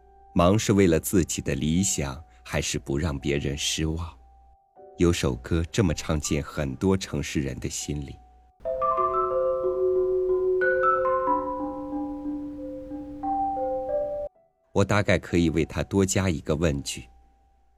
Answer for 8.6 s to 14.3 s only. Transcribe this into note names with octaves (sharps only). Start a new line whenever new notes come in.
C5 E5
D6
C6
F#4 D6
E6
C5
F#4
F#4
F#4
C5 F#6
E6
C5
C6
D4 B5
D4
D4
D4
C5
D4
D4 G5
C5
D5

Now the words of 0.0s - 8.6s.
忙是为了自己的理想，还是不让别人失望？有首歌这么唱进很多城市人的心里，